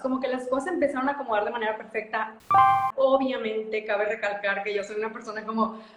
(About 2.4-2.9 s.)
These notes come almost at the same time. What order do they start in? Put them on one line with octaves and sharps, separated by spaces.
D6 G5 C6